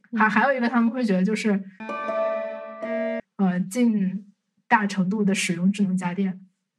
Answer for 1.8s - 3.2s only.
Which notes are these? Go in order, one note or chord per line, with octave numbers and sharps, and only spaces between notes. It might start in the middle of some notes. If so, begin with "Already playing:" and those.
Already playing: A3
D5
E5
A#3 E5